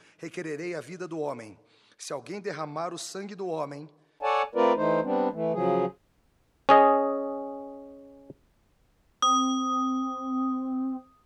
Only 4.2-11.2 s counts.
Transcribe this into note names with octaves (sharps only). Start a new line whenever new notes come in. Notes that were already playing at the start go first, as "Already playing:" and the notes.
A4 C#5 D5 F#5 G#5 A5
A3 C4 F4 A#4 B4 D5
E3 A3 D#4 C5
G3 B3 C4 D4
E3 A3
C#3 F3 F#3 G#4
C#4 G#4 D#5
C4 D#6